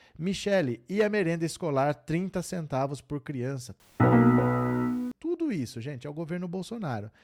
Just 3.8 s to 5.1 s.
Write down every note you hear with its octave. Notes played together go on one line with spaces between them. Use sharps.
B1 B2 B3
A#3
B3